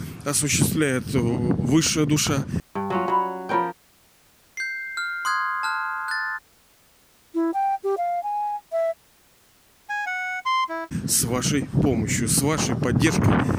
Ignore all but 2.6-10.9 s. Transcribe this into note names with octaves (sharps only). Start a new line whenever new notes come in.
G2
F#3 A#3 C#4 F4
F#3 G3 B5
F3 B3 A#4 B4 C#5 G5
G6 C7
F6
C6 D#6 F#6 G#6
A5 F6 F#6
F#6 A6
E4
G5
G4
F5
G#5
E5
G#5
F#5
C6
E4